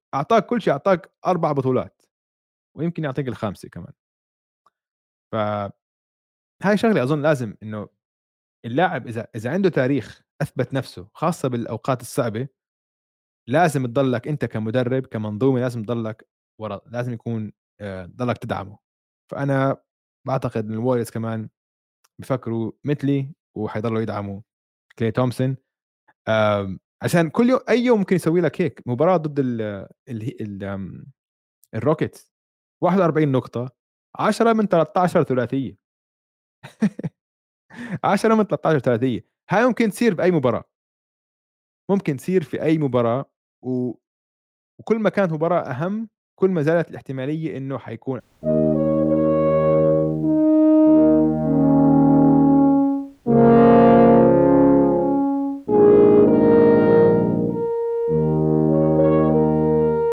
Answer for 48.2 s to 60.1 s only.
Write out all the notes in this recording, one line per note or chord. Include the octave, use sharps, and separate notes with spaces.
D#2 D#3 D#5
C#5
C#5
D#4
D#2 D#3
C#4
C#2 C#3 F3 A#3
C#4
A#1 G#2 D#3 G#4
A#4
A#4
D#2 D#3
C#5
C#5
A#4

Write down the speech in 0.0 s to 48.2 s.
أعطاك كل شيء أعطاك أربع بطولات ويمكن يعطيك الخامسة كمان. ف هاي شغلة أظن لازم إنه اللاعب إذا إذا عنده تاريخ أثبت نفسه خاصة بالأوقات الصعبة لازم تضلك أنت كمدرب كمنظومة لازم تضلك ورا لازم يكون آه، تضلك تدعمه. فأنا بعتقد إن ال Warriors كمان بفكروا مثلي وحيضلوا يدعموا كلاي تومسون. عشان كل يوم أي يوم ممكن يسوي لك هيك مباراة ضد ال ال ال Rockets 41 نقطة 10 من 13 ثلاثية. 10 من 13 ثلاثية. هاي ممكن تصير بأي مباراة. ممكن تصير في أي مباراة و... وكل ما كانت مباراة أهم كل ما زادت الاحتمالية إنه حيكون